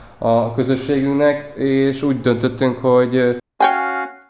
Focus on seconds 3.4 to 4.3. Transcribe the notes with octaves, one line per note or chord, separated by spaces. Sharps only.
C#4 F#4 C#5 F5 G5 G#5